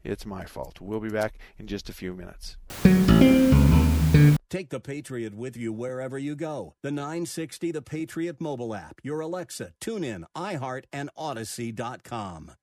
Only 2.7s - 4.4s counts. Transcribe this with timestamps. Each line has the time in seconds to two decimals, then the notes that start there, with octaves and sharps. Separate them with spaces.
2.85 F#3
3.08 A1
3.21 C4
3.52 C#2
3.72 D#2
4.14 D3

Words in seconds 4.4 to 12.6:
Take the Patriot with you wherever you go. The 960 The Patriot mobile app, your Alexa, TuneIn, iHeart, and Odyssey.com.